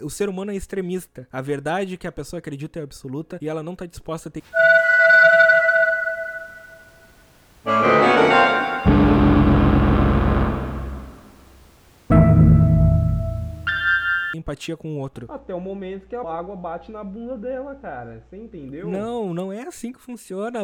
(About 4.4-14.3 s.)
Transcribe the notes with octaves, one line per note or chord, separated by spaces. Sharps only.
E5 F#6
A2 C#4 D5
D2 A#2 D#3 G#3 C4 B4
B3 C#4 D#4 E4 F#4
F2 D3 A3 A#4 F#5
C4 C#5 F5
F#1 C2 G#3 D4
G1 E2 A2 D#3 E5
F6 G6 A6